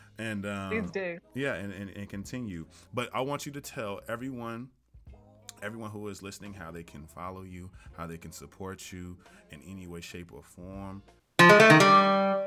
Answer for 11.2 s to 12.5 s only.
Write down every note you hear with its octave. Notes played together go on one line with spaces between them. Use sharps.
F3
G#3
A3
D#3
G3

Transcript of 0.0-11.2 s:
And um, please do. Yeah, and, and, and continue. But I want you to tell everyone everyone who is listening how they can follow you, how they can support you in any way, shape, or form